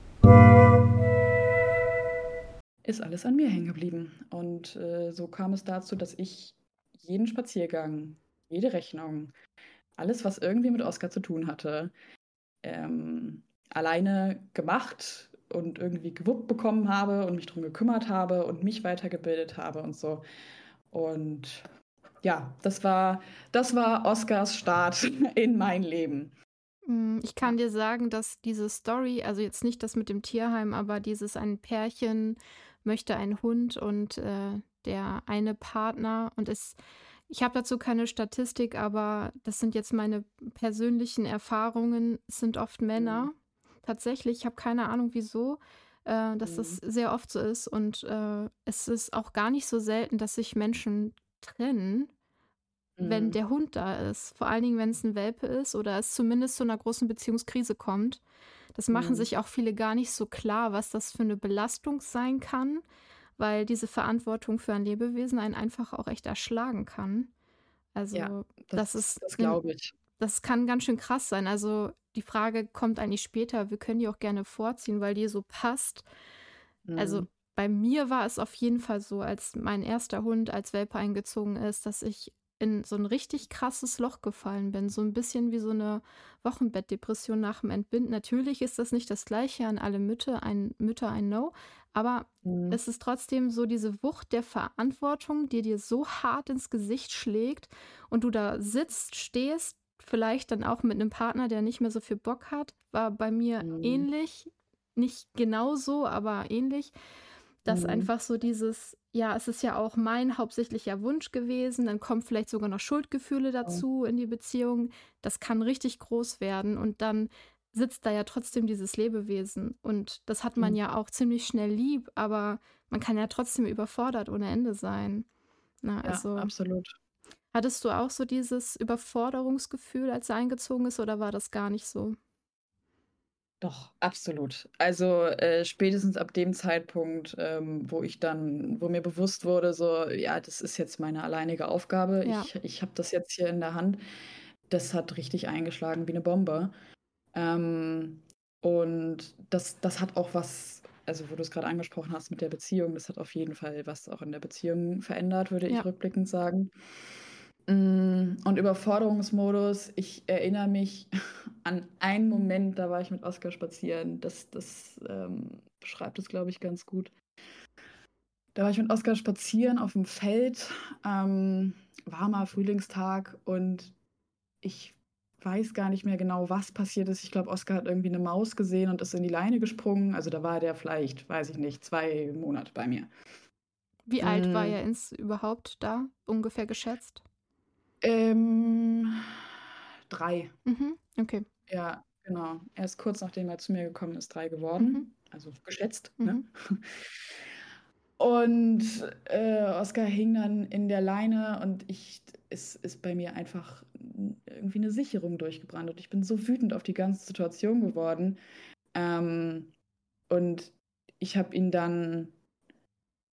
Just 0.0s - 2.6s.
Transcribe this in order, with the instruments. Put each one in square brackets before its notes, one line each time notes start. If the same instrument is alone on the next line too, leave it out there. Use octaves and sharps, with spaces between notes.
[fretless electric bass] G2 A#2 [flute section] B4 F5 D6
[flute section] B4 E5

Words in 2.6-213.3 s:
ist alles an mir hängen geblieben. Und äh, so kam es dazu, dass ich jeden Spaziergang, jede Rechnung, alles, was irgendwie mit Oskar zu tun hatte, ähm, alleine gemacht und irgendwie gewuppt bekommen habe und mich darum gekümmert habe und mich weitergebildet habe und so. Und ja, das war, das war Oscars Start in mein Leben. Mm, ich kann dir sagen, dass diese Story, also jetzt nicht das mit dem Tierheim, aber dieses ein Pärchen möchte einen Hund und äh, der eine Partner und es, ich habe dazu keine Statistik, aber das sind jetzt meine persönlichen Erfahrungen, es sind oft Männer. Mhm. Tatsächlich, ich habe keine Ahnung wieso, äh, dass mhm. das sehr oft so ist und äh, es ist auch gar nicht so selten, dass sich Menschen trennen wenn mhm. der Hund da ist. Vor allen Dingen, wenn es ein Welpe ist oder es zumindest zu einer großen Beziehungskrise kommt. Das machen mhm. sich auch viele gar nicht so klar, was das für eine Belastung sein kann, weil diese Verantwortung für ein Lebewesen einen einfach auch echt erschlagen kann. Also, ja, das, das ist. Das glaube ich. Das kann ganz schön krass sein. Also, die Frage kommt eigentlich später. Wir können die auch gerne vorziehen, weil die so passt. Also, mhm. Also, bei mir war es auf jeden Fall so, als mein erster Hund als Welpe eingezogen ist, dass ich in so ein richtig krasses Loch gefallen bin. So ein bisschen wie so eine Wochenbettdepression nach dem Entbinden. Natürlich ist das nicht das Gleiche an alle Mütter, ein Mütter, ein No, aber mhm. es ist trotzdem so diese Wucht der Verantwortung, die dir so hart ins Gesicht schlägt und du da sitzt, stehst, vielleicht dann auch mit einem Partner, der nicht mehr so viel Bock hat, war bei mir mhm. ähnlich. Nicht genau so, aber ähnlich dass mhm. einfach so dieses, ja, es ist ja auch mein hauptsächlicher Wunsch gewesen, dann kommen vielleicht sogar noch Schuldgefühle dazu in die Beziehung. Das kann richtig groß werden und dann sitzt da ja trotzdem dieses Lebewesen und das hat man mhm. ja auch ziemlich schnell lieb, aber man kann ja trotzdem überfordert ohne Ende sein. Na, also, ja, absolut. Hattest du auch so dieses Überforderungsgefühl, als er eingezogen ist, oder war das gar nicht so? Doch, absolut. Also äh, spätestens ab dem Zeitpunkt, ähm, wo ich dann, wo mir bewusst wurde, so, ja, das ist jetzt meine alleinige Aufgabe, ja. ich, ich habe das jetzt hier in der Hand, das hat richtig eingeschlagen wie eine Bombe. Ähm, und das, das hat auch was, also wo du es gerade angesprochen hast mit der Beziehung, das hat auf jeden Fall was auch in der Beziehung verändert, würde ja. ich rückblickend sagen. Mm, und Überforderungsmodus, ich erinnere mich an einen Moment, da war ich mit Oskar spazieren. Das, das ähm, beschreibt es, glaube ich, ganz gut. Da war ich mit Oskar spazieren auf dem Feld, ähm, warmer Frühlingstag und ich weiß gar nicht mehr genau, was passiert ist. Ich glaube, Oskar hat irgendwie eine Maus gesehen und ist in die Leine gesprungen. Also da war der vielleicht, weiß ich nicht, zwei Monate bei mir. Wie alt war mm. er ins überhaupt da, ungefähr geschätzt? Ähm, drei. Mhm, okay. Ja, genau. Er ist kurz nachdem er zu mir gekommen ist, drei geworden. Mhm. Also geschätzt. Ne? Mhm. Ne? Und äh, Oskar hing dann in der Leine und ich, es ist bei mir einfach irgendwie eine Sicherung durchgebrannt. Und ich bin so wütend auf die ganze Situation geworden. Ähm, und ich habe ihn dann,